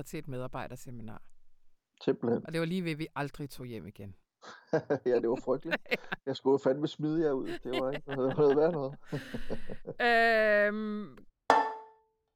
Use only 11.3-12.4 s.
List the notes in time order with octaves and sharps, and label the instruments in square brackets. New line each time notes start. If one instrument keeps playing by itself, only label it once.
[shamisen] A4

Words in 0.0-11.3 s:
til et medarbejderseminar. Simpelthen. Og det var lige ved, at vi aldrig tog hjem igen. ja, det var frygteligt. Jeg skulle fandme smide jer ud. Det var ikke noget, værd noget. øhm,